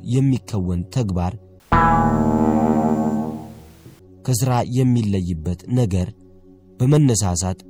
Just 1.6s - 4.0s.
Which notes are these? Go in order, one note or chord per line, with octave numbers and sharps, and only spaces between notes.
D#1 D#2 E3 A3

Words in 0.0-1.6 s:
የሚከወን ተግባር